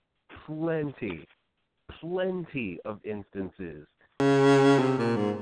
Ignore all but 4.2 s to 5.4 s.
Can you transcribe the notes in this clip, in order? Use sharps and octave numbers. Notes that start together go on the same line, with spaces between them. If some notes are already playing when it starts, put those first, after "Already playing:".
Already playing: C#3
C3
A#2
G#2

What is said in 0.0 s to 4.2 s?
plenty, plenty of instances